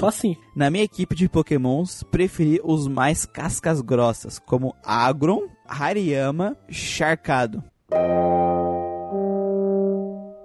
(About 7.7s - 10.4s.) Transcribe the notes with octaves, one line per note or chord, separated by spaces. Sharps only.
F2 D#5 G5
G3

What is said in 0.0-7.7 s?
Só assim. Na minha equipe de pokémons, preferi os mais cascas grossas, como Agron, Hariyama, Charcado.